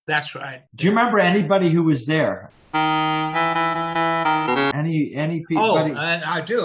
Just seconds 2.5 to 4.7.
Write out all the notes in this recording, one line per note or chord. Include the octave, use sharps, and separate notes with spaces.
D#3
E3
E3
E3
E3
D#3
B2
C#3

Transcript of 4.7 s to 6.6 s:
Any any people? Oh, uh, I do.